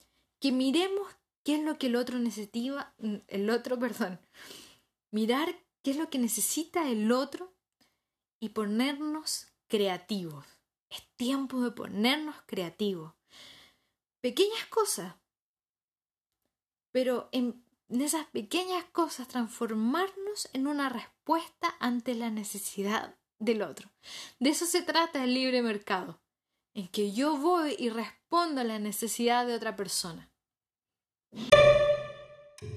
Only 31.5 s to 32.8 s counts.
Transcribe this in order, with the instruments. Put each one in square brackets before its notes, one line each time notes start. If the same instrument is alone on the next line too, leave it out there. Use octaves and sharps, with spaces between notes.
[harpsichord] D5